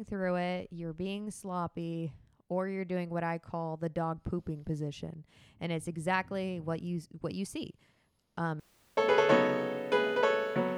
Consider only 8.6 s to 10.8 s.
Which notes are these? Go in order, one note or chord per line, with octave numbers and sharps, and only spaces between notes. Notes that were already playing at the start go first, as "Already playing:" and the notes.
A4 C#5
G#4 B4
A4 C#5
C#3 F#3 B3 D#4 A4 C#5
G#4 B4
B4
A4 C#5
F#3 B3